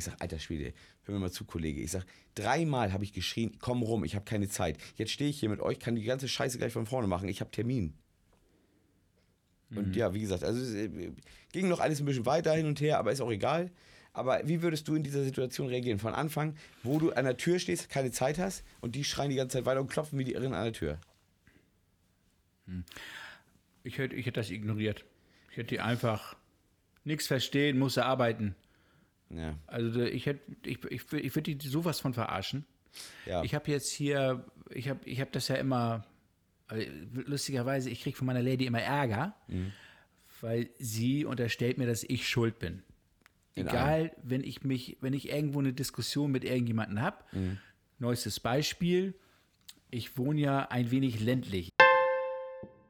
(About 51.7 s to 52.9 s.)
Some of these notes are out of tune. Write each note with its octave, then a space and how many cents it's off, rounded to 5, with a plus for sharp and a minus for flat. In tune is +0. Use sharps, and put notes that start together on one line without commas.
C5 +0 A5 +0